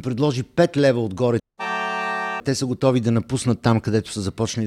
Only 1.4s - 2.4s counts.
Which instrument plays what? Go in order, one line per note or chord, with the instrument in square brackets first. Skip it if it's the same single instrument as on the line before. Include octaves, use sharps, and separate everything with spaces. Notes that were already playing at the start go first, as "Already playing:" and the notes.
[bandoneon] F#3 A3 G5 A5 A#5 D6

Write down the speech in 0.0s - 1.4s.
им предложи 5 лева отгоре,